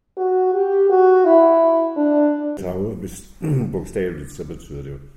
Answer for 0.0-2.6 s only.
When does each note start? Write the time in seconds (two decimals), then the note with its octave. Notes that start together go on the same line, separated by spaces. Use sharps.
0.17 F#4
0.54 G4
0.90 F#4
1.25 E4
1.96 D4